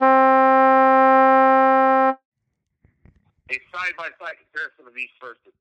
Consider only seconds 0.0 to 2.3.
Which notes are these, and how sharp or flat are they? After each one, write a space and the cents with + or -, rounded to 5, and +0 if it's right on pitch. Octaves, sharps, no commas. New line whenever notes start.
C4 +20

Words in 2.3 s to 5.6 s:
a side by side comparison of each person.